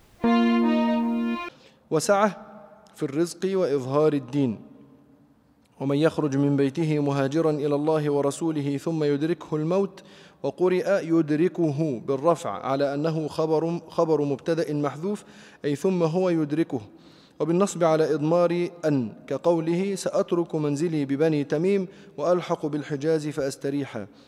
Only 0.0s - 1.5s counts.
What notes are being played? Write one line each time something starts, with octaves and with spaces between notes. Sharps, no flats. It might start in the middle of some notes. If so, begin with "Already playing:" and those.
A#3 F4
D#4
F4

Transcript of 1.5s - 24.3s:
وسعة في الرزق وإظهار الدين. ومن يخرج من بيته مهاجرا إلى الله ورسوله ثم يدركه الموت وقرئ يدركه بالرفع على أنه خبر, خبر مبتدأ محذوف أي ثم هو يدركه. وبالنصب على إضمار أن كقوله سأترك منزلي ببني تميم وألحق بالحجاز فأستريحا.